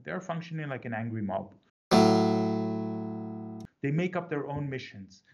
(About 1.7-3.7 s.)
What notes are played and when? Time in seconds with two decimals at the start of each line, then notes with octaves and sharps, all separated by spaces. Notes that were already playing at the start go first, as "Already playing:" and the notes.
1.92 A2 F#3